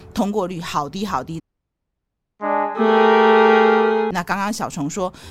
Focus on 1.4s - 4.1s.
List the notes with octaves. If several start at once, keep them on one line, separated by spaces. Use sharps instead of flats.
G#3 D4
A3 G4 G#4 A#4